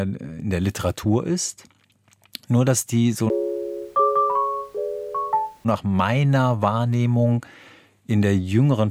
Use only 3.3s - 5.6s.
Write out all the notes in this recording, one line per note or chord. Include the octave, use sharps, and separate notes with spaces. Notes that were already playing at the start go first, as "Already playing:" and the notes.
Already playing: F4 G#4 C#5
G#4 C#5 D6
D6
B5
C#6
G#4 B4 D5
C#6
A5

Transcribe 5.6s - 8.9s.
nach meiner Wahrnehmung in der jüngeren